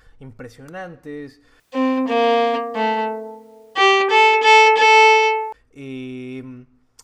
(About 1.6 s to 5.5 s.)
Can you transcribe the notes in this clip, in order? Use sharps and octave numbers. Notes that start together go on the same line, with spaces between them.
C4
A#3
A3
G4
A4
A4
A4